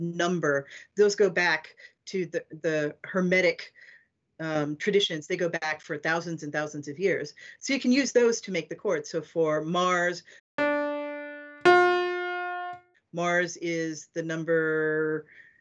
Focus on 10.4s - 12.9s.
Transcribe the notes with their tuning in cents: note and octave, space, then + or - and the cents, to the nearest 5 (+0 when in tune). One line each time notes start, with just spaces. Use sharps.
D4 -10
F4 +35